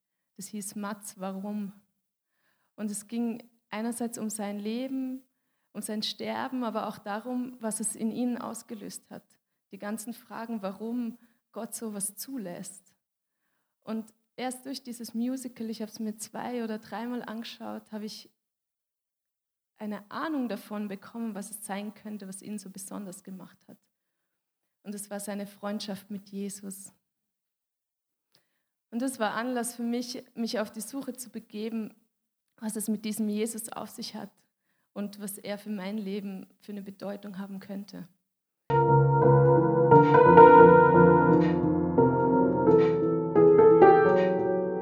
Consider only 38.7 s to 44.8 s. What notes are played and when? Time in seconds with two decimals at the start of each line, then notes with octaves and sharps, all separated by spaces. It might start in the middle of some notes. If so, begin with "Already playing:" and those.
Already playing: C#2 A#4
38.88 C#2
39.22 C#2 B4
39.56 E3
39.91 D3 A#4
40.14 B4
40.26 F2
40.37 A#4
40.59 F2 A#4
40.94 F2
41.29 D#3
41.63 D#3
41.97 C3 A#4
42.32 F#3
42.66 E3 A4
43.01 E3
43.35 E3 G#4
43.58 A4
43.70 E3
43.82 G4
44.05 F#3
44.39 F#3